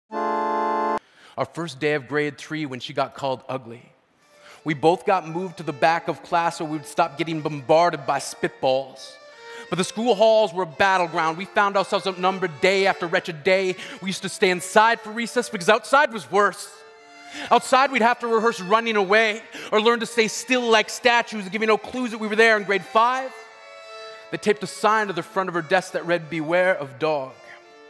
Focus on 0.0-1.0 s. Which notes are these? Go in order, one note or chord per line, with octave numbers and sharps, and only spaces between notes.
A3 D4 F4 G#4 A5